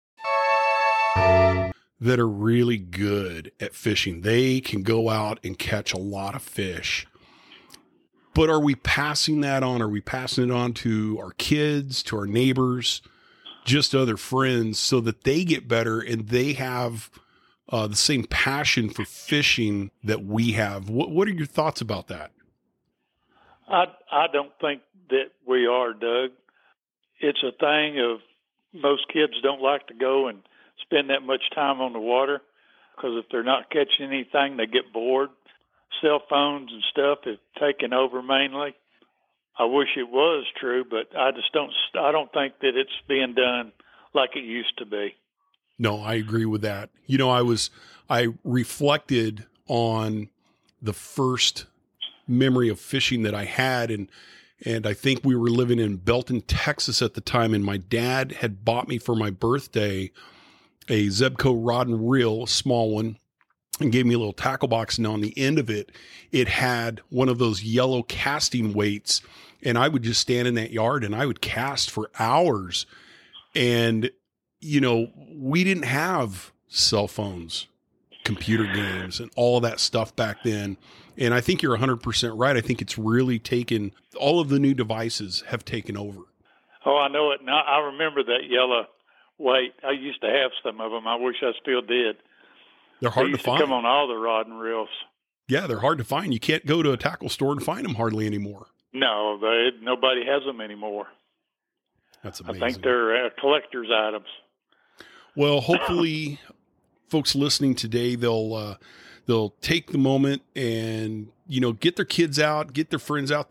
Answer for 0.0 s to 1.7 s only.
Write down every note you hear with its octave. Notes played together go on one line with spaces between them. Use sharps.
C#5 E5 A5 C#6
F#2 A4 A#4 E5 D6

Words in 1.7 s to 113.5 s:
that are really good at fishing. They can go out and catch a lot of fish. But are we passing that on? Are we passing it on to our kids, to our neighbors, just other friends so that they get better and they have uh, the same passion for fishing that we have? What, what are your thoughts about that? I, I don't think that we are, Doug. It's a thing of most kids don't like to go and spend that much time on the water because if they're not catching anything, they get bored. Cell phones and stuff have taken over mainly. I wish it was true, but I just don't. I don't think that it's being done like it used to be. No, I agree with that. You know, I was I reflected on the first memory of fishing that I had and and I think we were living in Belton, Texas at the time and my dad had bought me for my birthday a Zebco rod and reel, small one, and gave me a little tackle box. And on the end of it, it had one of those yellow casting weights. And I would just stand in that yard and I would cast for hours. And, you know, we didn't have cell phones computer games and all that stuff back then. And I think you're 100% right. I think it's really taken, all of the new devices have taken over. Oh, I know it. Now I remember that yellow weight. I used to have some of them. I wish I still did. They're hard they to find. come on all the rod and reels. Yeah, they're hard to find. You can't go to a tackle store and find them hardly anymore. No, they, nobody has them anymore. That's amazing. I think they're uh, collector's items. Well, hopefully, folks listening today they'll uh, they'll take the moment and you know get their kids out, get their friends out